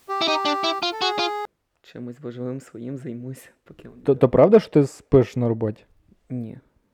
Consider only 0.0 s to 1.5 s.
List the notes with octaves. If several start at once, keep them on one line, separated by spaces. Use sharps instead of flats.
G4
E4
D#4 G4
D4
E4
F4
A4
F#4 G#4
F4